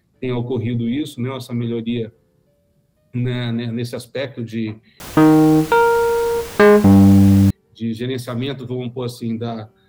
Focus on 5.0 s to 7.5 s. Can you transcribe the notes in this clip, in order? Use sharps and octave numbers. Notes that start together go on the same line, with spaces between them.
D#3
A#4
G#3
G2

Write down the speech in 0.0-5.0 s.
tenha ocorrido isso, né, essa melhoria né, né, nesse aspecto de,